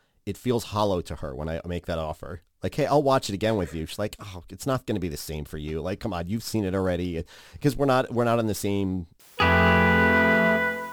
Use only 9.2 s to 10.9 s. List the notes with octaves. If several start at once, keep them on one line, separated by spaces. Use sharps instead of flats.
F2 A3 G4 G#4 B4